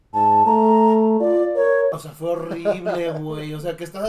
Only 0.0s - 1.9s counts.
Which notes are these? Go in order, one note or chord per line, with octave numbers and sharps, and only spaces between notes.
G#2 A5
A3 A#5
F4 D5
A#4 C#5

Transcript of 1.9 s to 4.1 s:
o sea, fue horrible, güey. O sea, que estás